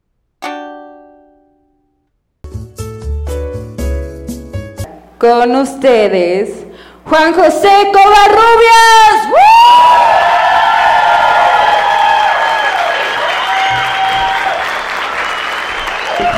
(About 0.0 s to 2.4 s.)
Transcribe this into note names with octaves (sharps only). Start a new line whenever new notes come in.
D4 F#4 G4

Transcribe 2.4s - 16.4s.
Con ustedes, Juan José Covarrubias. ¡Woo!